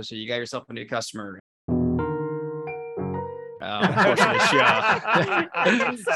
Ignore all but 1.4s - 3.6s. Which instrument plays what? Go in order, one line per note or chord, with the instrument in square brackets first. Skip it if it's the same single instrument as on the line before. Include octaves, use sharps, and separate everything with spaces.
[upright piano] A#1 [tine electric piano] E2 B2
[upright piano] D3 D#3 C6 [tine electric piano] A#4
[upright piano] F#5 D7
F#2 C#3 F#3
B4 A#5